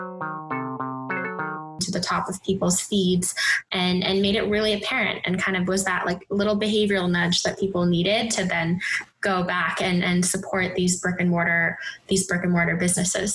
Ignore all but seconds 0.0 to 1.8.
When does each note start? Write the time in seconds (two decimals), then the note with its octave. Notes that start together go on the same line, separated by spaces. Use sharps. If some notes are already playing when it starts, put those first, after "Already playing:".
Already playing: F#3 C5
0.21 D#3
0.50 C3 A4
0.80 C3
1.09 F#3 A4
1.17 C5
1.25 A4
1.39 D#3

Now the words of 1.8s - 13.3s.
to the top of people's feeds and, and made it really apparent and kind of was that like little behavioral nudge that people needed to then go back and, and support these brick and mortar these brick and mortar businesses.